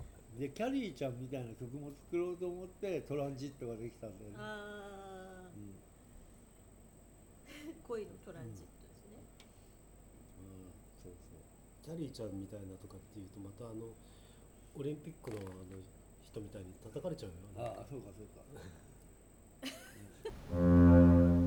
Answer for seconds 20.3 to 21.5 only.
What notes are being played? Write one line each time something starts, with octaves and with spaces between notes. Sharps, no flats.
F2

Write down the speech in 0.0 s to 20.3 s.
でキャリーちゃんみたいな曲も作ろうと思ってトランジットができたんだよね、ああうん。恋のトランジットですね、うん、そうキャリーちゃんみたいなとかっていうとまたあのオリンピックのあの人みたいに叩かれちゃうよそうああそうかそうか、うん。